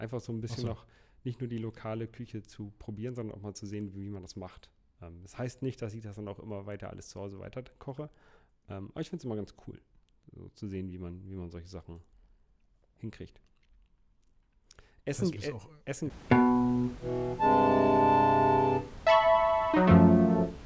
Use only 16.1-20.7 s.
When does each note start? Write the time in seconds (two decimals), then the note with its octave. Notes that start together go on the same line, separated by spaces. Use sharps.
16.31 B2
17.01 B2 E3
17.40 G2 C3 G#3 A5
19.07 E5 A5 B5 C#6
19.74 F#3 D#4
19.87 F#2 F3 A3